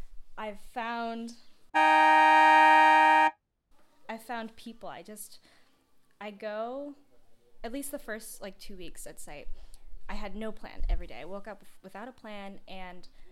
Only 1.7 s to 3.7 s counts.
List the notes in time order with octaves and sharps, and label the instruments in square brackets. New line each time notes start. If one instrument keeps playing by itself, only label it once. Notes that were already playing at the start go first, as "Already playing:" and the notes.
[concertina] D#4 G5 G#5 A#5